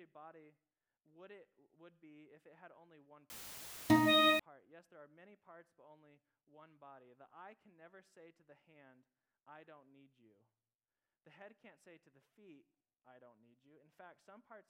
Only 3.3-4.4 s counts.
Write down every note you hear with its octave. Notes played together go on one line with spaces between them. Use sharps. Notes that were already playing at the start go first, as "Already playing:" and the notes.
D#4
D#5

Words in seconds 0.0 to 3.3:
a body would it would be if it had only one